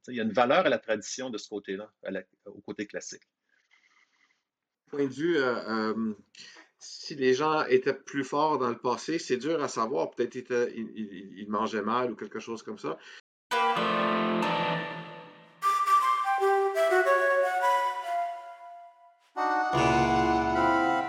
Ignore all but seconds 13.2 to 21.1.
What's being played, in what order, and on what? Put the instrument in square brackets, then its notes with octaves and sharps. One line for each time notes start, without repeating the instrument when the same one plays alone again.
[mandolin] A#3 G4 B4
[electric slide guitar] F3 A3 [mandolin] D5
[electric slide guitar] E3 D5 A5 [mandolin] D#4
[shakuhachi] D6
D6
C6
G5
G4
E5
F#4
C#5
F#5
B5
F5
[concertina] D4 D#4 F#4 [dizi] F#5
[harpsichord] C#2 A#2 [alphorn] E4 [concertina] C6 D6
[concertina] C4 F5 B5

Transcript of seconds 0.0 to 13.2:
Il y a une valeur à la tradition de ce côté-là, au côté classique. Point de vue si les gens étaient plus forts dans le passé, c'est dur à savoir. Peut-être qu'ils ils, mangeaient mal ou quelque chose comme ça.